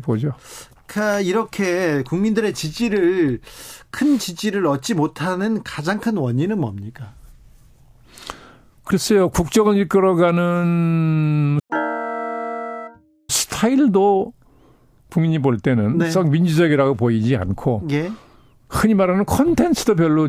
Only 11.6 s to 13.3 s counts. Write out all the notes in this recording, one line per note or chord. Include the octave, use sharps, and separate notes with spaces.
A#3 D#4 D5 E5 A#5 F6 G6